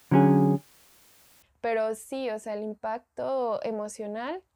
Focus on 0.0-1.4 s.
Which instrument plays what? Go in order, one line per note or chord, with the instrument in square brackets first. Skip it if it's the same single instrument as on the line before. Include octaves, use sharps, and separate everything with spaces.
[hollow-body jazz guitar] D3 F#3 C#4 G#4